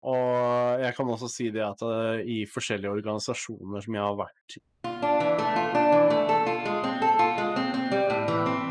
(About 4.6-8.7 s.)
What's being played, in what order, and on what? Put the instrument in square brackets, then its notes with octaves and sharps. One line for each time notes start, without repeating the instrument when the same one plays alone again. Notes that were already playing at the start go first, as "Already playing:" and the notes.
[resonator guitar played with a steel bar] F4
D4
E3
A3
F4
D4
E3
A3
A4
F4
G#3
C4
A4
F4
G#3
C4
C4
G3
A2
E3
C4